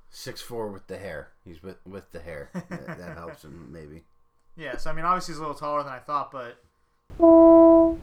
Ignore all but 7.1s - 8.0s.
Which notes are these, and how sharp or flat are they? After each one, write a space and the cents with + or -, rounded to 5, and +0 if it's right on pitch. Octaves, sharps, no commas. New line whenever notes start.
E4 +0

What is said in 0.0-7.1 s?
Six four with the hair. He's with with the hair. that, that helps him maybe. Yeah, so I mean, obviously he's a little taller than I thought, but